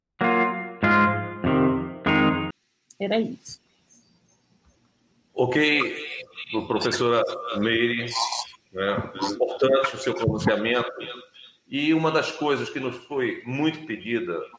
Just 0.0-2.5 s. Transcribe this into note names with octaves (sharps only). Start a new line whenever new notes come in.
F#3 A#3 F4
G#2 F3 G#3 F4
F2 C3 D#3
F2 D#3 G#3 D#4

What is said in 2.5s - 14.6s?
Era isso. Ok, professora Meire, né, importante o seu pronunciamento. E uma das coisas que nos foi muito pedida